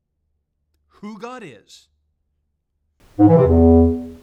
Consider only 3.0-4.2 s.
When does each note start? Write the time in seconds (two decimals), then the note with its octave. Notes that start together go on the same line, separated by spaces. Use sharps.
3.19 G#2
3.28 E3
3.37 C3
3.46 E2